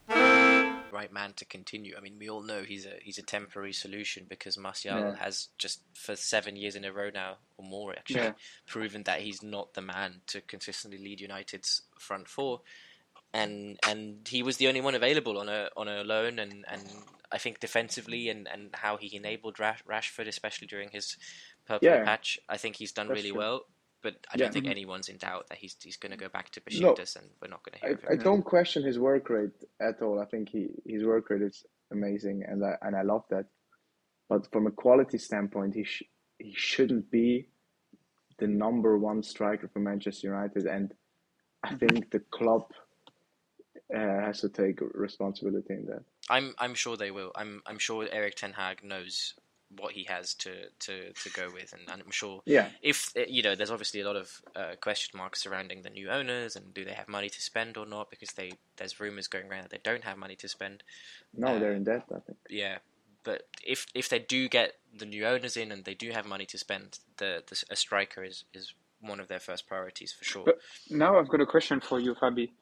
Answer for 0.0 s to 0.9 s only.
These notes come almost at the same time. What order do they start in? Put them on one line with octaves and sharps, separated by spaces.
A3 A#3 E4 C4